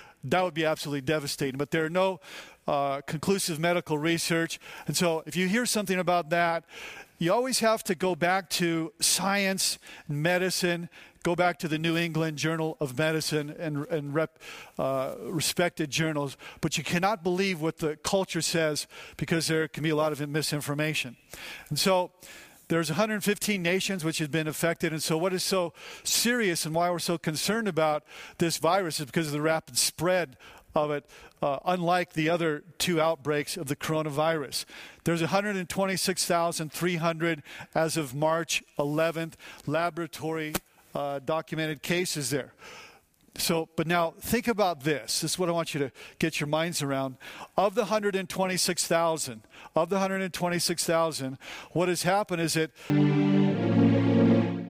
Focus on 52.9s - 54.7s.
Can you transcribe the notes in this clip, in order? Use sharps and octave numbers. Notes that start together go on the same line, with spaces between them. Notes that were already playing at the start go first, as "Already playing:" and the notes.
Already playing: D3 G3 D4
A2 F3 A#3 C#4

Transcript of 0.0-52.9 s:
that would be absolutely devastating. But there are no uh, conclusive medical research. And so if you hear something about that, you always have to go back to science, medicine, go back to the New England Journal of Medicine and, and rep, uh, respected journals. But you cannot believe what the culture says because there can be a lot of misinformation. And so there's 115 nations which have been affected. And so, what is so serious and why we're so concerned about this virus is because of the rapid spread of it, uh, unlike the other two outbreaks of the coronavirus. There's 126,300 as of March 11th laboratory uh, documented cases there. So, but now think about this. This is what I want you to get your minds around. Of the 126,000, of the 126,000, what has happened is that